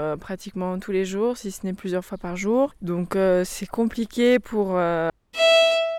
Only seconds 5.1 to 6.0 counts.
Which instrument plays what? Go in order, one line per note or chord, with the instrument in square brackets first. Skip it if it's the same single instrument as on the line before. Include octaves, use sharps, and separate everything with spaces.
[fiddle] E5